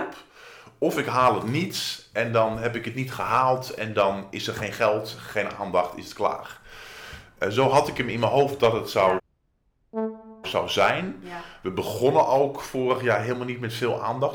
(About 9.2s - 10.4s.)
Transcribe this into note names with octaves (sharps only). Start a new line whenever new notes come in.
A3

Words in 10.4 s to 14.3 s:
zou zijn. Ja. We begonnen ook vorig jaar helemaal niet met veel aandacht.